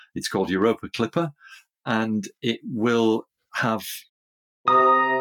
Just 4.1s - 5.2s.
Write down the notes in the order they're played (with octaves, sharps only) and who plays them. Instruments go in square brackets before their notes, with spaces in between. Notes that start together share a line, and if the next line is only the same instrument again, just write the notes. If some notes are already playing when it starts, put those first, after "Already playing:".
[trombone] C3 [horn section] A#5 [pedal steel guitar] D#6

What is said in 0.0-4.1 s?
It's called Europa Clipper, and it will have